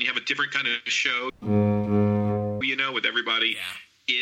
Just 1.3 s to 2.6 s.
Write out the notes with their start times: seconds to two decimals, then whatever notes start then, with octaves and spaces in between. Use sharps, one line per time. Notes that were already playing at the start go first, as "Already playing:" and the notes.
1.44 G#2
1.89 G#2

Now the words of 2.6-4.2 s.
you know, with everybody Yeah.